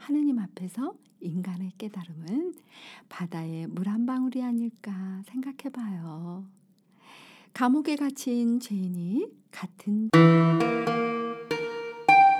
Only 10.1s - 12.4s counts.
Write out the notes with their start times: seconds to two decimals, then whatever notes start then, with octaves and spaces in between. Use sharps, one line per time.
10.13 E3
10.60 A#3
10.87 A#3
11.51 A#4
12.08 G5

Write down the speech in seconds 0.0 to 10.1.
하느님 앞에서 인간의 깨달음은 바다의 물한 방울이 아닐까 생각해 봐요. 감옥에 갇힌 죄인이 같은